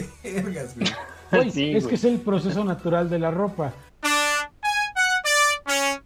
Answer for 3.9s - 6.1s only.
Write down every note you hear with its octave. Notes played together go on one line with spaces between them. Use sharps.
D4
G#5
F#5
D5
C#4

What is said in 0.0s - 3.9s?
jergas, güey. Güey, Sí, es güey. que es el proceso natural de la ropa.